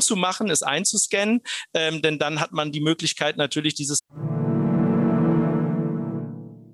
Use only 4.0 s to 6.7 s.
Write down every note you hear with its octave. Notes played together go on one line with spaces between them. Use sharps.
A#2 D3 E3 F#3 A3 A#3